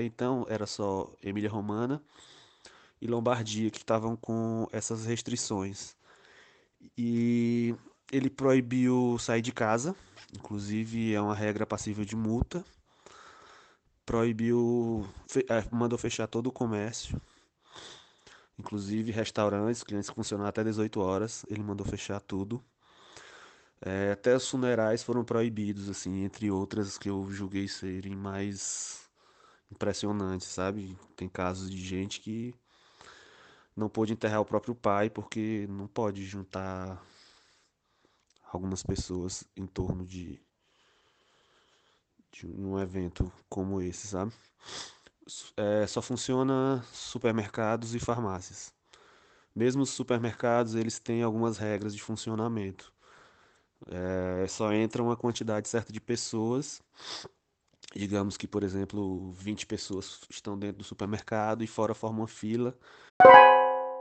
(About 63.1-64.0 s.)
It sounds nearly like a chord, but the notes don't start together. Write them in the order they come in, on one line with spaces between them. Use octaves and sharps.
F#5 C5 B5 G#5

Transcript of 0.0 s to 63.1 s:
então era só Emília Romana e Lombardia que estavam com essas restrições. E ele proibiu sair de casa, inclusive é uma regra passível de multa. Proibiu, é, mandou fechar todo o comércio, inclusive restaurantes, clientes que funcionam até 18 horas, ele mandou fechar tudo. É, até os funerais foram proibidos, assim, entre outras que eu julguei serem mais impressionantes, sabe? Tem casos de gente que não pôde enterrar o próprio pai porque não pode juntar algumas pessoas em torno de, de um evento como esse, sabe? É, só funciona supermercados e farmácias. Mesmo os supermercados, eles têm algumas regras de funcionamento. É, só entra uma quantidade certa de pessoas. Digamos que, por exemplo, 20 pessoas estão dentro do supermercado e fora formam fila.